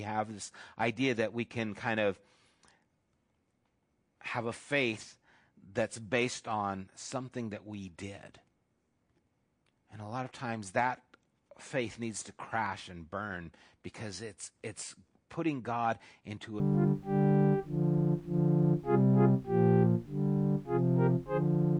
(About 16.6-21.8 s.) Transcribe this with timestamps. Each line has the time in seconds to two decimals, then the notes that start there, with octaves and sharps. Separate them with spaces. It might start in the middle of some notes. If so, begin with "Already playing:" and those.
Already playing: D3 G3
16.75 F4
17.05 D3 G3 G4
17.65 D3 F3
18.25 D3 F3
18.86 C3 G3 F4 G#4
19.16 F4 G#4
19.46 A#2 F3 G4
20.07 D3 G3
20.67 C3 F3 F4 G#4
20.97 G4 A#4
21.28 D3 F3 G#4 C5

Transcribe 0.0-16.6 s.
have this idea that we can kind of have a faith that's based on something that we did. And a lot of times that faith needs to crash and burn because it's it's putting God into